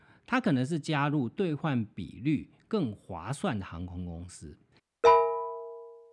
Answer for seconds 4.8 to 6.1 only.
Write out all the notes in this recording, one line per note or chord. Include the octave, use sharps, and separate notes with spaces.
A#4 E5 G#5 B5